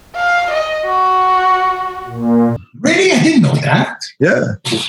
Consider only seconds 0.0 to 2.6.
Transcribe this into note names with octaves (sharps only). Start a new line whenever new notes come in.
F5
D#5
F#4
A#2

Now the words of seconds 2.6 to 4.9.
Really, I didn't know that. Yeah.